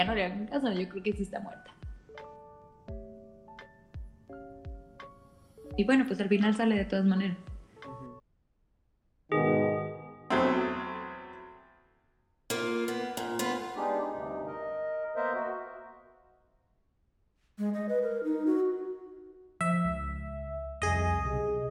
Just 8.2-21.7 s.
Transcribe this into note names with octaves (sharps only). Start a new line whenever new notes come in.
G#2 B2 D#3 G#4
E2 F#3 A3 C4
A#3 F4
B3
A#2
B3 F4
G#3 B3 D4 D#4 G4 G#4
D2 G2 C3 D#4
A#4 D#5
A#3 B3 A#4 C5 D#5 E5
F#4
G#3
D#5
B4
A#4
D#4
F#4
F3 E5
C#2
C2 F2 G#4 D#5
B1 C3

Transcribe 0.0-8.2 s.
no le hagan caso. Yo creo que sí está muerta. Y bueno, pues al final sale de todas maneras.